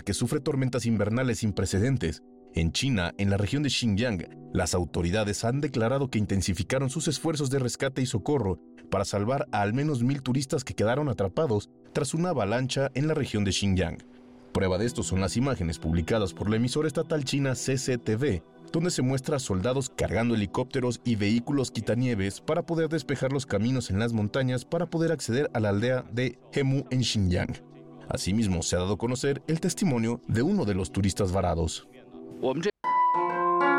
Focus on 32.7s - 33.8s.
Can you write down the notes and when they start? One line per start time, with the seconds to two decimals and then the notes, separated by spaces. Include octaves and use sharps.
32.84 B5
33.14 F3
33.30 C5
33.60 C#4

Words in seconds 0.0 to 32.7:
que sufre tormentas invernales sin precedentes. En China, en la región de Xinjiang, las autoridades han declarado que intensificaron sus esfuerzos de rescate y socorro para salvar a al menos mil turistas que quedaron atrapados tras una avalancha en la región de Xinjiang. Prueba de esto son las imágenes publicadas por la emisora estatal china CCTV, donde se muestra a soldados cargando helicópteros y vehículos quitanieves para poder despejar los caminos en las montañas para poder acceder a la aldea de Hemu en Xinjiang. Asimismo, se ha dado a conocer el testimonio de uno de los turistas varados.